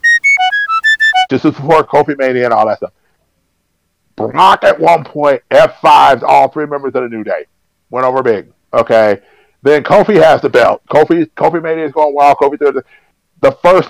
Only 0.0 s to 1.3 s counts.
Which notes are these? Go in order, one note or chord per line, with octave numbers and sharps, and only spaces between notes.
A#6
C#7
F#5
G#6
E6
A6
A6
F#5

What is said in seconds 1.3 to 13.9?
This is before Kofi Mania and all that stuff. Brock at one point F5s all three members of the New Day. Went over big. Okay. Then Kofi has the belt. Kofi Kofi Mania is going wild. Kofi threw the, the first